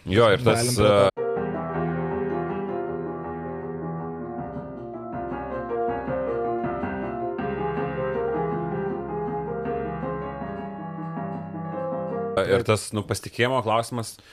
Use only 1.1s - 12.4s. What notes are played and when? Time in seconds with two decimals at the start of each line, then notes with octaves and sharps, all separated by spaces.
1.17 C3 A#3 A#4
1.36 E2 G3 G4
1.54 E3 E4
1.69 G4
1.73 E2 F4
1.87 G4
1.93 C3 F4
2.11 E2 G3 G4
2.30 E3 F4
2.48 E2 G3 G4
2.68 C3 F4
2.87 E2
3.06 E3
3.24 E2
3.43 C3
3.62 E2
3.82 E3
4.00 E2
4.19 A#2
4.38 C2
4.56 C2
4.75 A#2
4.94 A#2 E4
5.12 C2 F4
5.31 C2 C#4 C#5
5.50 A#2 C4 C5
5.69 A#2 A#3 A#4
5.88 C2 C#4 C#5
6.07 C2 C4 C5
6.25 A#2 A#3 A#4
6.44 A#2 F4
6.58 F4
6.64 C2 E4
6.83 C2 G3 G4
7.02 A#2 E4
7.20 C3 F4
7.39 C#2 G3 G4
7.58 E3 G#3 G#4
7.77 C#2 C4 C5
7.95 C3 C4 C5
8.14 C#2 A#3 A#4
8.28 G4
8.33 E3 G#3 G#4
8.52 C#2 F4
8.71 C3 G3 G4
8.86 G4
8.89 C#2 F4
9.08 E3 G#3 G#4
9.27 C#2 G#3 G#4
9.46 C3 A#3 A#4
9.65 C#2 A#3 A#4
9.84 E3
10.03 C#2 C4 C5
10.22 E3 C#4 C#5
10.41 G2
10.59 G2
10.78 E3
10.98 E3
11.17 G2
11.35 G2
11.54 E3
11.65 C#5
11.72 E3 C4 C5
11.92 G2
12.10 G2 A#3 A#4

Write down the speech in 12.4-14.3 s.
ir tas nu, pasitikėjimo klausimas,